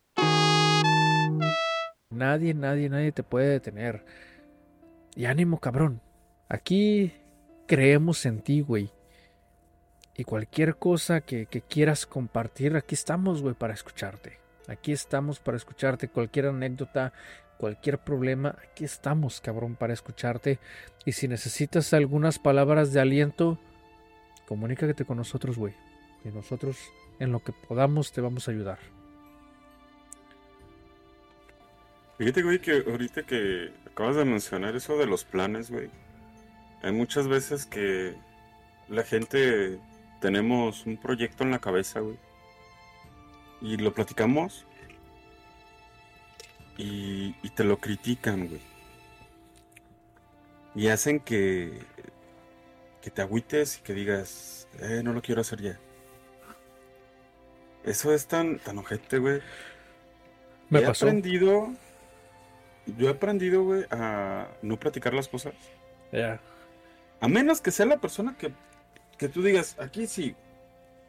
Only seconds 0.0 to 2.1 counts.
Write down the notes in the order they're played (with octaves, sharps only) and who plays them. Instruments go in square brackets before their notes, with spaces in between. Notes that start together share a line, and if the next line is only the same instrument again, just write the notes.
[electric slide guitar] D#3 F#4 [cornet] G#4
[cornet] A5
E5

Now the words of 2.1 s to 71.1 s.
Nadie, nadie, nadie te puede detener. Y ánimo, cabrón. Aquí creemos en ti, güey. Y cualquier cosa que, quieras compartir, aquí estamos, güey, para escucharte. Aquí estamos para escucharte. Cualquier anécdota, cualquier problema, aquí estamos, cabrón, para escucharte. Y si necesitas algunas palabras de aliento, comunícate con nosotros, güey. Y nosotros, en lo que podamos, te vamos a ayudar. Fíjate, güey, que ahorita que acabas de mencionar eso de los planes, güey. Hay muchas veces que la gente tenemos un proyecto en la cabeza, güey. Y lo platicamos y, y te lo critican, güey. Y hacen que, que te agüites y que digas, eh, no lo quiero hacer ya. Eso es tan, tan ojete, güey. Me he pasó. aprendido, yo he aprendido, güey, a no platicar las cosas. Ya. A menos que sea la persona que, que tú digas, aquí sí.